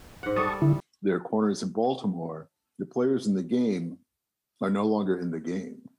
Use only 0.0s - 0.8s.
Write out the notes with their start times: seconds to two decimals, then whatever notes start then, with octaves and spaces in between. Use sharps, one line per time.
0.23 G#2 F#5
0.36 G3 A4 A5 C#6 D#6
0.62 D3 E4